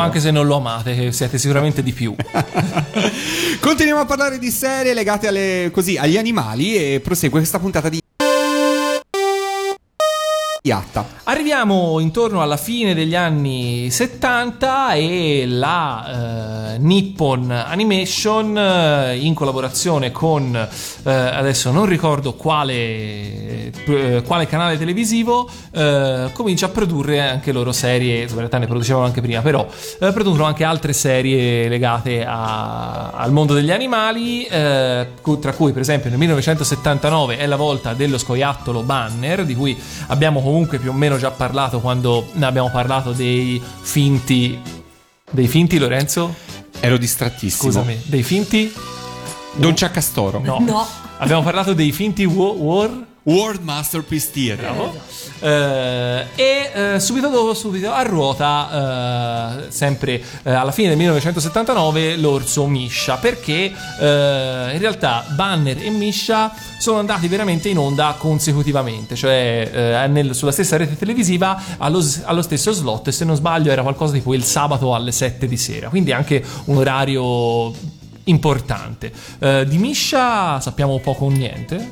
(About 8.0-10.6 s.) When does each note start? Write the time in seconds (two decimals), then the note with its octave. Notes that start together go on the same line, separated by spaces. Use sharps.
8.20 D4 C5
9.14 G4
10.00 D#5